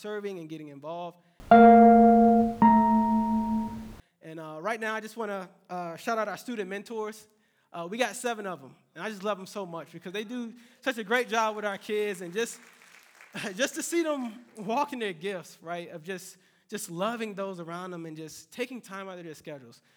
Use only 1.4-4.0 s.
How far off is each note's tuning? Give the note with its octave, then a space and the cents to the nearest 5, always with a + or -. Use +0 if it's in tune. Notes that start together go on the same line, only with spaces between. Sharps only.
A3 +25 A#4 +10 F5 +0
A3 +0 A#5 +0